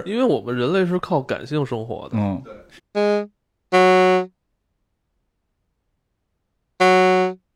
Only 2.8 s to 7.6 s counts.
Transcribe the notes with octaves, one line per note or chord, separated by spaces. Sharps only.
G#3
F#3
F#3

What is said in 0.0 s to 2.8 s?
因为我们人类是靠感性生活的。嗯，对。